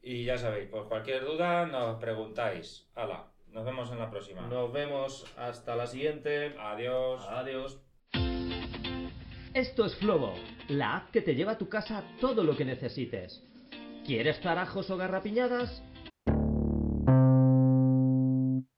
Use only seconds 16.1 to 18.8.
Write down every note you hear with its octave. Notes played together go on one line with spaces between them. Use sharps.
D1
C3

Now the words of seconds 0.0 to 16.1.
Y ya sabéis, por cualquier duda nos preguntáis. Hala, nos vemos en la próxima. Nos vemos hasta la siguiente. Adiós. Adiós. Esto es Flobo, la app que te lleva a tu casa todo lo que necesites. ¿Quieres zarajos o garrapiñadas?